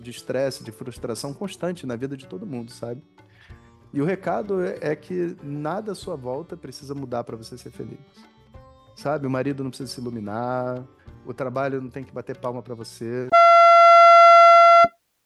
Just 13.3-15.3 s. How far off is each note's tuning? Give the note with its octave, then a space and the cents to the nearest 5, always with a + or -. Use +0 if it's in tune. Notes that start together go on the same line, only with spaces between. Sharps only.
F5 -45